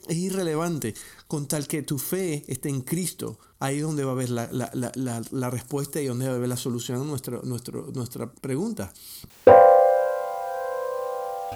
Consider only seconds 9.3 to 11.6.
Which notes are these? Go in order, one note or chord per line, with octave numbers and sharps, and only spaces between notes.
B4 C5 D5 F5 G5 B5